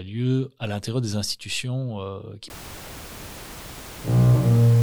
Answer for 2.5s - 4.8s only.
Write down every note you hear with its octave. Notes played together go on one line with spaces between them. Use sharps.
B1
A#2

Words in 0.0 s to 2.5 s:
a lieu à l'intérieur des institutions qui